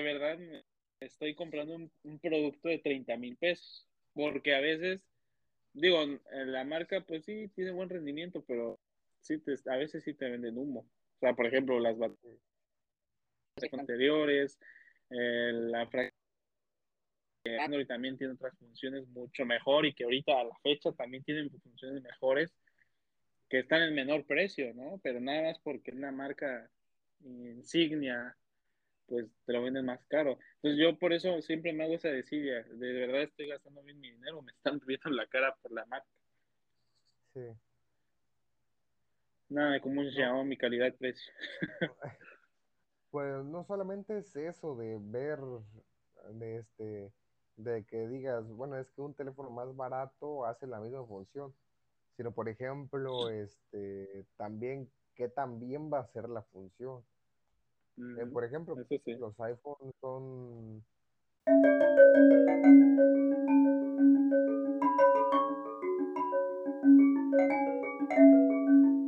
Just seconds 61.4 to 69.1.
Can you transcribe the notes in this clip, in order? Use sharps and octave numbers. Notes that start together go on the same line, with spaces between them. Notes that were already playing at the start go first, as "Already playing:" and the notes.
C#4 E5
G#4 D5
E4 D5
B4 C#5
C#4 D5
B4 D5
E4 F#5
C#4 F#5
D4
C#5
G#4
D4
C#4 A5
C#5
G#4
C#4
D4
C#5
A4
D4
D4 B5
C#5 B5
A4 B5
D4 C#6
D4
A4
F#4
D4
D4 B5
C#5
F#4
D4
C#4
G#4
E4
C#5
F#5
D4 G#5
B4
G#4
D4
F#5
C#4 E5
B4
G#4
C#4
E4